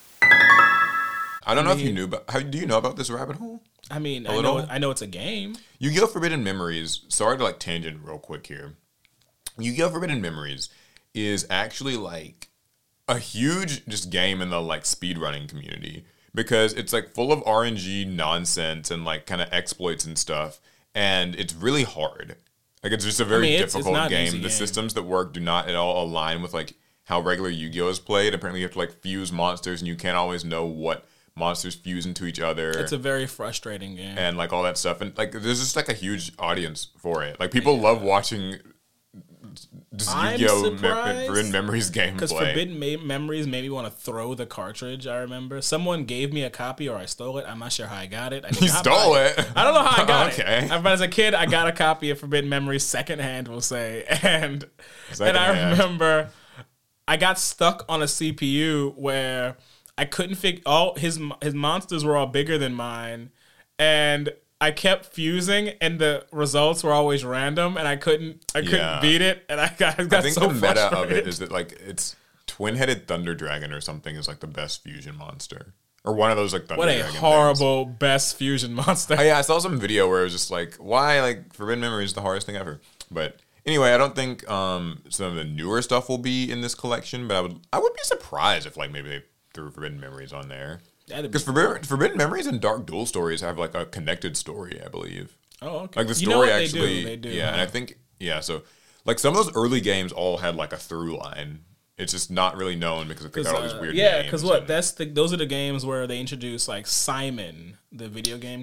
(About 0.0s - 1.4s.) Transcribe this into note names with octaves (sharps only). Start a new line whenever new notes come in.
B6
G#6
A6
C#6
E6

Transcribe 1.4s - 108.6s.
I don't know if you knew, but how do you know about this rabbit hole? I mean, I little? know I know it's a game. Yu-Gi-Oh! Forbidden Memories. Sorry to like tangent real quick here. Yu-Gi-Oh! Forbidden Memories is actually like a huge just game in the like speedrunning community because it's like full of RNG nonsense and like kind of exploits and stuff, and it's really hard. Like it's just a very mean, it's- it's difficult not game. The game. systems that work do not at all align with like how regular Yu-Gi-Oh! is played. Apparently, you have to like fuse monsters, and you can't always know what monsters fuse into each other It's a very frustrating game. and like all that stuff and like there's just like a huge audience for it like people love watching just I'm Yu-Gi-Oh! Me- Forbidden Memories game Because Forbidden Ma- Memories made me want to throw the cartridge. I remember someone gave me a copy, or I stole it. I'm not sure how I got it. I you stole buy it I don't know how I got it. Okay. it. But as a kid, I got a copy of Forbidden Memories secondhand, we'll say, and and I remember I got stuck on a CPU where I couldn't figure all his his monsters were all bigger than mine, and I kept fusing, and the results were always random, and I couldn't I couldn't Yeah. beat it, and I got, I got I think so the meta of it is that like it's twin-headed thunder dragon or something is like the best fusion monster or one of those like thunder what a dragon things. horrible best fusion monster. Oh, yeah, I saw some video where it was just like, why like Forbidden Memory is the hardest thing ever. But anyway, I don't think um, some of the newer stuff will be in this collection, but I would I would be surprised if like maybe they threw Forbidden Memories on there. That'd be Because Forbidden, Forbidden Memories and Dark Duel stories have like a connected story, I believe. oh, okay. Like the You know story actually, they do. They do. yeah. And? I think yeah, so like some of those early games all had like a through line. It's just not really known because they got all these uh, weird yeah, because what? and- That's the those are the games where they introduce like Simon, the video game